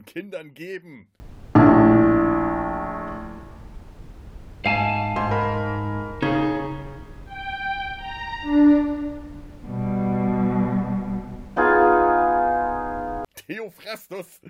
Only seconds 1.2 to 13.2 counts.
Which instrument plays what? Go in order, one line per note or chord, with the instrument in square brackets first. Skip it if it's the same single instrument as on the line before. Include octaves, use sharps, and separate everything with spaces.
[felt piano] A#1 A2 A5
[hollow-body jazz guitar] G#2 [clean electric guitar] F5 G#5 A5
[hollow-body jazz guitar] G#2 [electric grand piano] C6
[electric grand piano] A#4 B5
[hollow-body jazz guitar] C#3 [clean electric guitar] D#4 [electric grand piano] G#4 G#6
[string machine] G5
A#5
D4
[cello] B2 G3
[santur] B3 D#4 F4 G#4